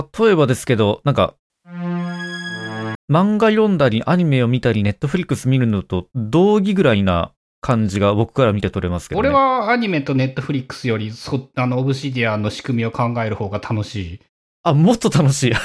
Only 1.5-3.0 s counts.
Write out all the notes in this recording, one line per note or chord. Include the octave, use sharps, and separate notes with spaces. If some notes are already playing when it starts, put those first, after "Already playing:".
F3
G#6
A2